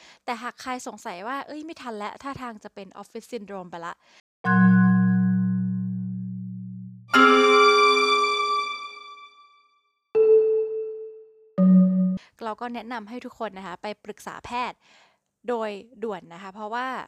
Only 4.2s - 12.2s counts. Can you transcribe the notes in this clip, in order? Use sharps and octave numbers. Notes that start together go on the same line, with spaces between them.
A#2 F#3 C6 F#6 G#6
C4 G#4 D6 F6
A4
F#3